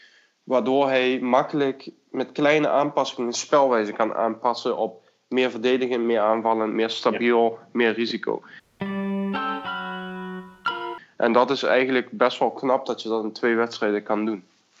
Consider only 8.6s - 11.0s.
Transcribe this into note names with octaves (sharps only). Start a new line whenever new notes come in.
G3 D5
C#4 A4 G5 C6 E6
F#3 F#4 B5 F6
F4 A#4 B5 F6